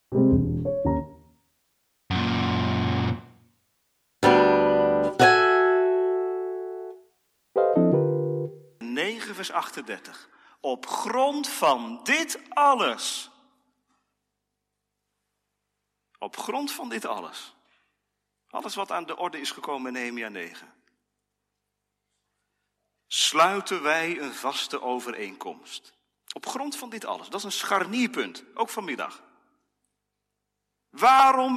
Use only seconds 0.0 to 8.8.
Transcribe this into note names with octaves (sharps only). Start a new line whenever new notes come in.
C3 G3 G#3 C4
E1
C#5
D#2 C#4 A#5
F#2 A#2
D2 G3 B3 D4
F#4 A4 C#5 D#5 E5 G#5
G4 A4 B4 C5 D#5 F5
F3 C4 D4 E4 A4 D#5
D3 F4 G4 A#4 B4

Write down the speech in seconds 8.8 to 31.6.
9, vers 38. Op grond van dit alles. Op grond van dit alles. Alles wat aan de orde is gekomen in Nehemia 9. Sluiten wij een vaste overeenkomst. Op grond van dit alles. Dat is een scharnierpunt, ook vanmiddag. Waarom